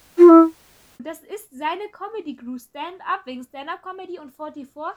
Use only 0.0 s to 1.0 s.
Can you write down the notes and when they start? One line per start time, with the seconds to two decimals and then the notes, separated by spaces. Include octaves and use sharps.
0.18 F4
0.28 E4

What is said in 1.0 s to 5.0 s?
Das ist seine Comedy-Crew. Stand-Up wegen Stand-Up-Comedy und 44